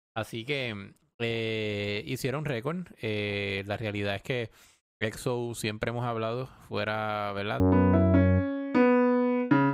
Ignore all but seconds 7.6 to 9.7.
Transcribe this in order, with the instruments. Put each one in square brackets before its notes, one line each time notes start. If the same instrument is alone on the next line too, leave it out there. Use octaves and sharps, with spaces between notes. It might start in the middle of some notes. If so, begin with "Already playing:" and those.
Already playing: [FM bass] F#2
[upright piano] B3
E4
C#4
B3
C#3